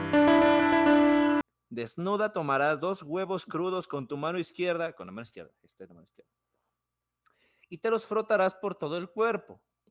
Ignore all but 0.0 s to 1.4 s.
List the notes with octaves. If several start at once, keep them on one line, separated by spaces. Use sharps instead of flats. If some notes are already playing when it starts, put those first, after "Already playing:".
Already playing: G2 E3
D4
E4
D4
D4
E4
D4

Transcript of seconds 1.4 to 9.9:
Desnuda tomarás dos huevos crudos con tu mano izquierda, con la mano izquierda, esta es la mano izquierda. Y te los frotarás por todo el cuerpo,